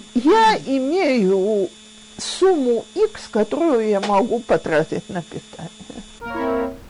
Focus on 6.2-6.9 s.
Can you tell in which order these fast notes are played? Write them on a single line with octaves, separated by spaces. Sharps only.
A#4 A#3 C#5 E4 C4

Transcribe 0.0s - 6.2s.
я имею сумму X, которую я могу потратить на питание.